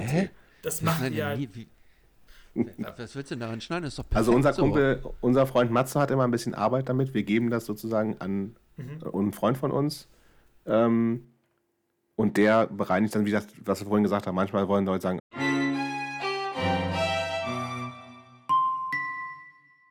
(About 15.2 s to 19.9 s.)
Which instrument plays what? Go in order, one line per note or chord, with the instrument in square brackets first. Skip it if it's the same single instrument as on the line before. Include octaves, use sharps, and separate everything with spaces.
[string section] C#3 F4 A4 B6
G#5
G4
F#2 E3 C4 G5 A#5
E5 G5 A#5
B2 D6
[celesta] C6
B6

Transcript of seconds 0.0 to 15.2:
Hä? Das machen wir halt. Was willst du denn daran schneiden? Das ist doch Also unser so. Kumpel, unser Freund Matze hat immer ein bisschen Arbeit damit. Wir geben das sozusagen an Mhm. einen Freund von uns. Ähm, und der bereinigt dann, wie das, was wir vorhin gesagt haben, manchmal wollen Leute sagen,